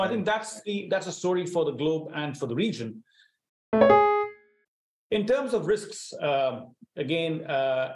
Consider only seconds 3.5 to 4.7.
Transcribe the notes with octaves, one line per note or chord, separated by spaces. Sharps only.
A3
C#5
G#4